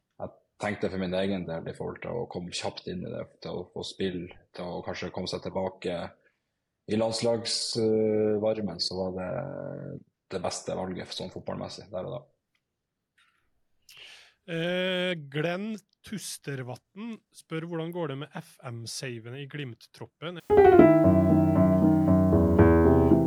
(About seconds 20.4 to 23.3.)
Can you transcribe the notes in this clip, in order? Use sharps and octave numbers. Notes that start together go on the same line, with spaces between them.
G#4
G4
F#4
F4
D#3 E4
F#2
D#3
F#2
D#3
F#2
E2
E2
C3
E3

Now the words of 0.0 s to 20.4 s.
jeg tenkte for min egen del i forhold til å komme kjapt inn i det, til å få spille, til å kanskje komme seg tilbake i landslagsvarmen, så var det det beste valget sånn fotballmessig der og da. Eh, Glenn Tustervatn spør hvordan går det med FM-savene i Glimt-troppen.